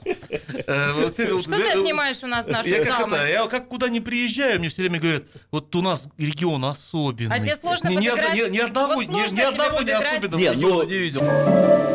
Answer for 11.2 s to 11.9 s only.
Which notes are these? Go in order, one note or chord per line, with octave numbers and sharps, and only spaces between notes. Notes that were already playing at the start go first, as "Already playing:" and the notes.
Already playing: D3 D5
C#5
F#3 E5
D5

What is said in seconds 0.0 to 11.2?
Э, Что ты отнимаешь у нас нашу Я как самость? это, я как куда не приезжаю, мне все время говорят, вот у нас регион особенный. А тебе сложно ни, подыграть? ни- ни одного, Вот ни, сложно ни одного не особенного Не, региона ну, не видел.